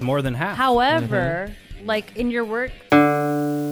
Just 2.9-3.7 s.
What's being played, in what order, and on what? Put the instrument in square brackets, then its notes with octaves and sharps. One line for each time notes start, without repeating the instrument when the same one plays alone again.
[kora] D3